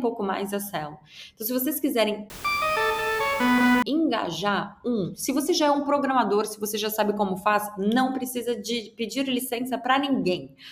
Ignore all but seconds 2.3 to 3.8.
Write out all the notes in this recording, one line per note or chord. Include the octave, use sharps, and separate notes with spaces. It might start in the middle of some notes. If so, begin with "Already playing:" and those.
D6
D#5
A4
A4
C#5
B3
B3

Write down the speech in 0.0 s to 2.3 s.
pouco mais a Celo. Então, se vocês quiserem